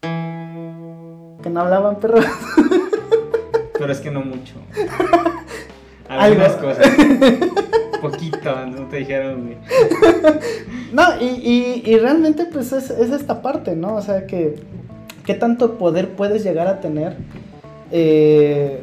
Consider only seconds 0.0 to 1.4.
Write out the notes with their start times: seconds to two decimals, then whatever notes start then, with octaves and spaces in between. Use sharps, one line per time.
0.03 E3